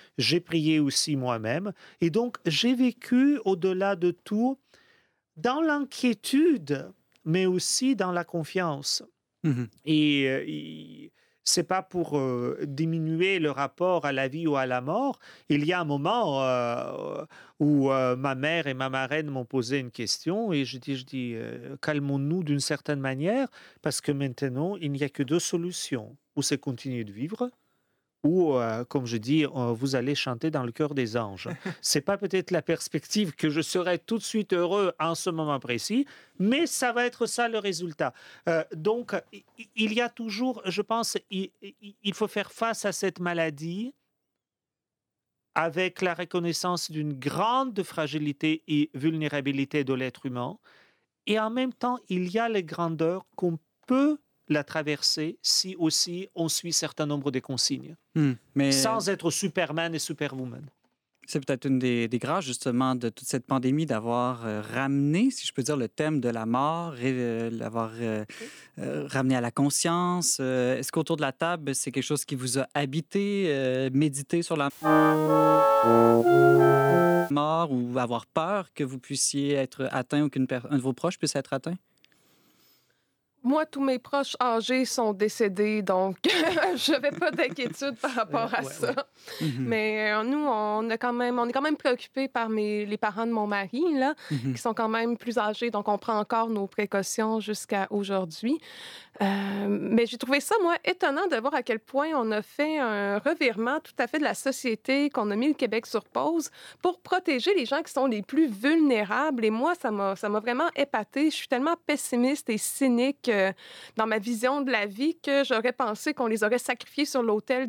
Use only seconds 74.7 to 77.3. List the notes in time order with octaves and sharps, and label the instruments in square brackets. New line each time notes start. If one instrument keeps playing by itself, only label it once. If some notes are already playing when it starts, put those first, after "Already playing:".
[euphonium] D#3 [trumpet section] G#3 D5 G5 [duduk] D#4
[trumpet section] A3 C#4 A4 [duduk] C#5
[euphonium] A#2
[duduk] C#3 [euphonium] F4 [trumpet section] F5
[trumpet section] A4 E5 G5
[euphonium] F3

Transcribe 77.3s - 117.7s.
mort ou avoir peur que vous puissiez être atteint ou qu'un de vos proches puisse être atteint? Moi, tous mes proches âgés sont décédés, donc je n'avais pas d'inquiétude par rapport à Ouais, ouais, ça. Mhm. Mais euh, nous, on, a quand même, on est quand même préoccupés par mes, les parents de mon mari, là, Mhm. qui sont quand même plus âgés, donc on prend encore nos précautions jusqu'à aujourd'hui. Euh, mais j'ai trouvé ça, moi, étonnant de voir à quel point on a fait un revirement tout à fait de la société, qu'on a mis le Québec sur pause pour protéger les gens qui sont les plus vulnérables. Et moi, ça m'a ça m'a vraiment épaté. Je suis tellement pessimiste et cynique dans ma vision de la vie que j'aurais pensé qu'on les aurait sacrifiés sur l'autel